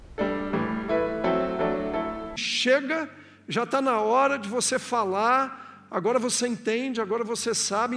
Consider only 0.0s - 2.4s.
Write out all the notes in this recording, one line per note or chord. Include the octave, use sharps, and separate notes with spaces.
G3 D4 A4
A2 E3 G3
A3 E4 B4
F#3 A3 C4 E4 A4
F#3 A3 D4 F#4 A4
A3 E4 A4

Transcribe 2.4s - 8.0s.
chega, já está na hora de você falar, agora você entende, agora você sabe,